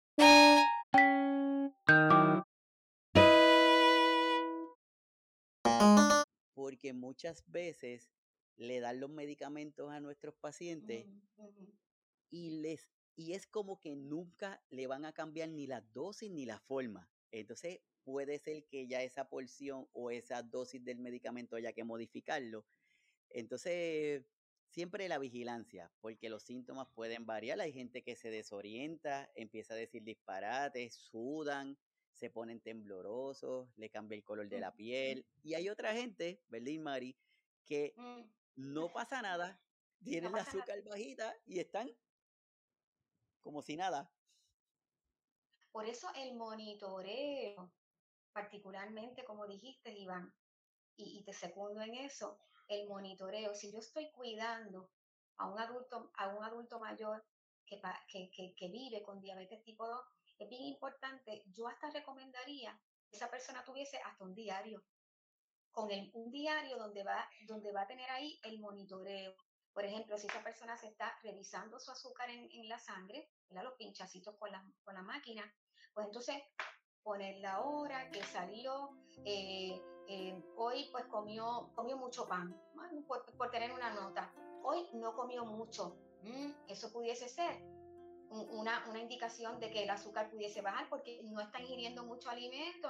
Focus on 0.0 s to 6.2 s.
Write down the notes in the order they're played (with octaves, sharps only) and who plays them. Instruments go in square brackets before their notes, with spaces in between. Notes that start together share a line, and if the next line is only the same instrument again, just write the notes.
[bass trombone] D4 [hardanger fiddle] G#5 A#5
[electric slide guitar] C#4 [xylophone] G5 B6
[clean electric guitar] D#3 [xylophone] G6
[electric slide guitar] F#3 E4 [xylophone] G5 D6
[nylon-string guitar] E4 D#5 [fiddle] B4
[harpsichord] A#2
G#3
D4
D4